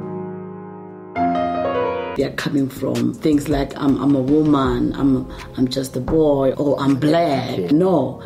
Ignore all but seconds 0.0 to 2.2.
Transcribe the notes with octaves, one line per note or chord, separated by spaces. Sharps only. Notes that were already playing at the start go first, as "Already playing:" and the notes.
Already playing: G#2 D#3 F#3
F2 F3 F5
D#5
D#5
C#5
B4
A#4